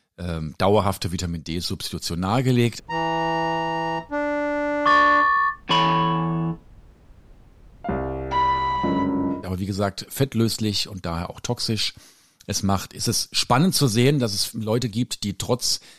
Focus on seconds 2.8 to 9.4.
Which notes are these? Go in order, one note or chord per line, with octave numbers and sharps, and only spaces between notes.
E3 A#5
D4
C#6 D6 A6
E2 E3 A4 C#5 B5
C2 F5
B5
G1 C#2 F#2 F#3